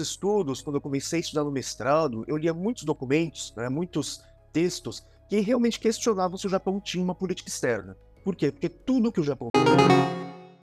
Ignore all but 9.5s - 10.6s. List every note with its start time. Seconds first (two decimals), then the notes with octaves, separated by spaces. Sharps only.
9.54 C3 D#3 G#4
9.66 A#4
9.70 C#3 F3
9.79 F#3 G#4
9.85 C#3 F3 F#4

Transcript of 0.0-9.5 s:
estudos, quando eu comecei a estudar no mestrado, eu lia muitos documentos, né, muitos textos, que realmente questionavam se o Japão tinha uma política externa. Por quê? Porque tudo que o Japão